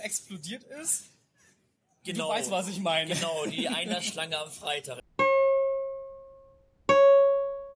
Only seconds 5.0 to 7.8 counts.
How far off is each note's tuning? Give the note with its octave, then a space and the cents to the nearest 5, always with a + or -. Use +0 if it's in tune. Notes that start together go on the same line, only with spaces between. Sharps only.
C#5 -40
C#5 +0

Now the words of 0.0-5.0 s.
explodiert ist. Genau. Du weißt, was ich meine. Genau, die Einlassschlange am Freitag.